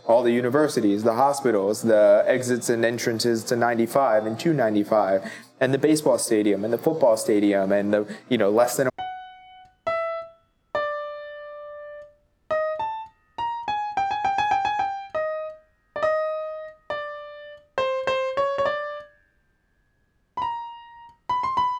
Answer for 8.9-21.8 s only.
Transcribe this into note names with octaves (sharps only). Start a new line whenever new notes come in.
F#5
E5
D5
D#5
A5
A#5
G#5
G5
G#5
G5
G#5
G5
G#5
G5
D#5
D5
D#5
D5
C5
C5
C#5
C#5
D5
B5
A#5
B5
C6
B5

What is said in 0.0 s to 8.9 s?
all the universities, the hospitals, the exits and entrances to 95 and 295, and the baseball stadium and the football stadium, and the you know less than a